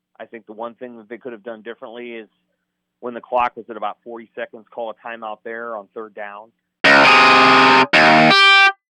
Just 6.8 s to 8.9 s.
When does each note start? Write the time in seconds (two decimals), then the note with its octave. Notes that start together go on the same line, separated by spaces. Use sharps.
6.85 C#2
7.04 C3 G#4
7.94 D#2
8.31 G4